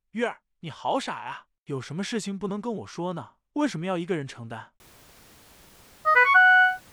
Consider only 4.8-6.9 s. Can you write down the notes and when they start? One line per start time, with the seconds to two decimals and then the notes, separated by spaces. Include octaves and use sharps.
6.06 D#5
6.16 B4
6.25 C#6
6.35 F#5